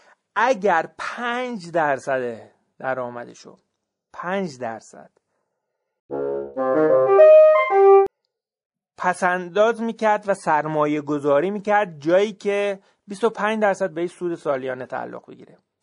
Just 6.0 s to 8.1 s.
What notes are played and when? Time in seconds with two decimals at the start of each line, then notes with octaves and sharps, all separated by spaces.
6.10 C#2
6.57 C3
6.75 D#3
6.88 C3
7.07 G4
7.18 D#5
7.55 C6
7.70 G4